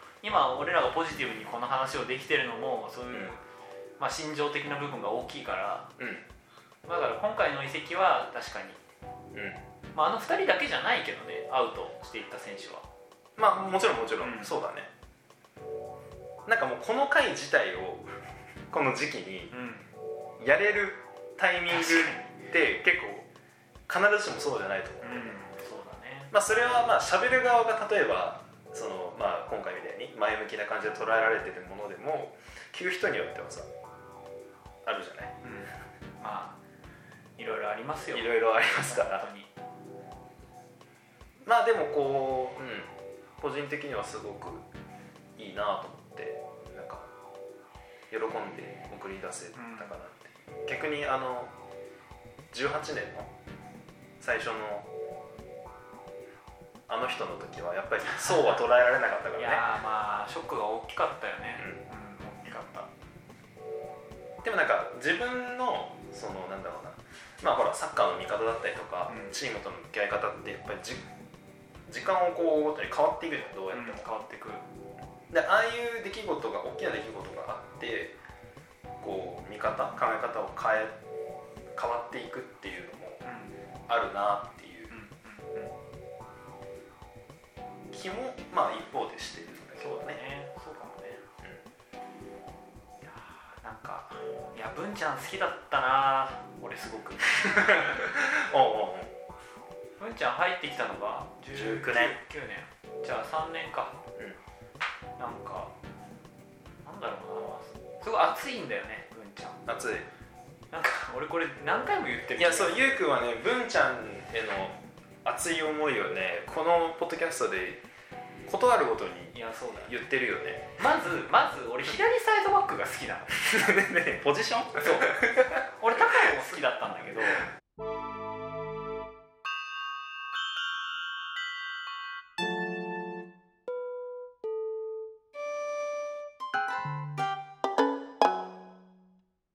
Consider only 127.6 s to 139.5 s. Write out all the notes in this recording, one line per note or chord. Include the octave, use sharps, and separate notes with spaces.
G#1 A4 E5 B5 D6
C#6 D#6 G6 E7 F7
C#6 E6 F#6 G6 F#7 G7
F6 F#6 F7 F#7
G6 B6 F#7
C#6
F3 F#3 A3 A5
B4
A4
D5
C6
G#4 G5 E6 F#6
C5 A5 B5
D3
G4 F5 G5
G4
C#4 A4 B4
F#3 G#5